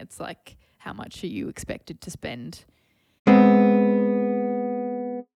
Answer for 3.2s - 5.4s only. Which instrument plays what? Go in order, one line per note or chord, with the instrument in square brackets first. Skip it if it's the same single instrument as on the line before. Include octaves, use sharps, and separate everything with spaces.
[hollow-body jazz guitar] G#3 B3 C4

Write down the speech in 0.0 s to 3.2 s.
It's like how much are you expected to spend